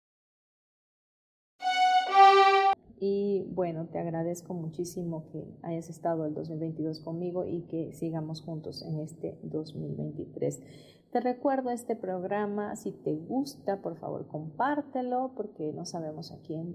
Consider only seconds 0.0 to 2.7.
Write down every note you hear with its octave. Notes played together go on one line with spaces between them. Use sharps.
F#5
G4